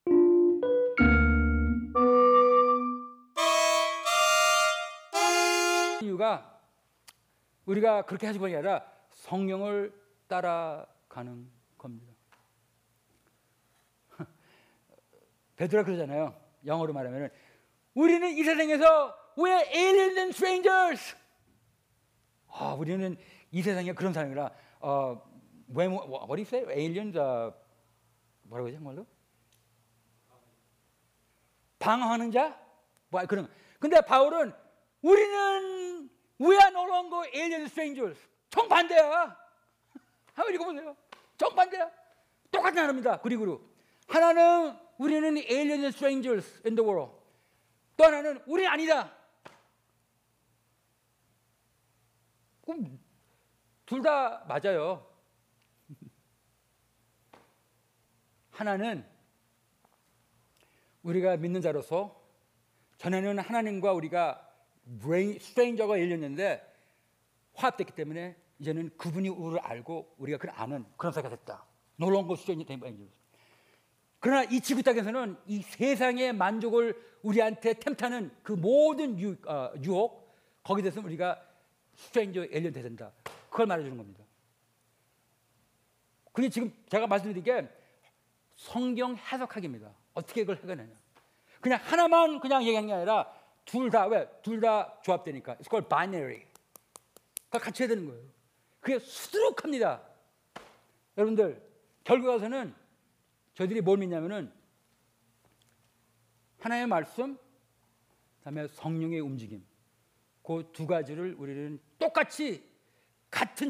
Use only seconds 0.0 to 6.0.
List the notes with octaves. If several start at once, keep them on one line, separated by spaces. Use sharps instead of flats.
D4 F4
B4
D2 A#3 B3 D4 F6 C#7
B3 D6
E4 D#5 C#6
D#5 F5 D6
F4 G#4 F5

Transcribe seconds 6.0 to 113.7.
이유가 우리가 그렇게 하시고 아니라 성령을 따라가는 겁니다. 베드로가 그러잖아요. 영어로 말하면 우리는 이 세상에서 we're aliens and strangers. 아, 우리는 이 세상에 그런 사람이라 어, 외모, what do you say? aliens, uh, 뭐라고 하지 정말로? 방황하는 자? 뭐 그런. 근데 바울은 우리는 we are no longer alien strangers. 정반대야. 한번 읽어보세요. 정반대야. 똑같은 하나입니다. 그리고 하나는 우리는 alien strangers in the world. 또 하나는 우리 아니다. 그럼 둘다 맞아요. 하나는 우리가 믿는 자로서 전에는 하나님과 우리가 stranger가 열렸는데 화합됐기 때문에 이제는 그분이 우리를 알고 우리가 그를 아는 그런 사이가 됐다. stranger 된 그러나 이 지구 땅에서는 이 세상의 만족을 우리한테 tempt하는 그 모든 유, 어, 유혹 거기에 대해서 우리가 stranger alien 된다. 그걸 말해주는 겁니다. 그게 지금 제가 말씀드린 게 성경 해석하기입니다. 어떻게 그걸 해결하냐. 그냥 하나만 그냥 얘기하는 게 아니라 둘 다, 왜? 둘다 조합되니까. It's called binary. 그 같이 해야 되는 거예요. 그게 수두룩합니다. 여러분들, 결국 가서는 저희들이 뭘 믿냐면은 하나의 말씀, 그다음에 성령의 움직임. 그두 가지를 우리는 똑같이 같은